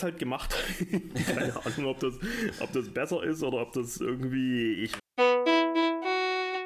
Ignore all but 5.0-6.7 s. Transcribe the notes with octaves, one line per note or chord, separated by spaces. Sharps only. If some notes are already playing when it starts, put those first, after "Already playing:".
B3
E4
E4
F#4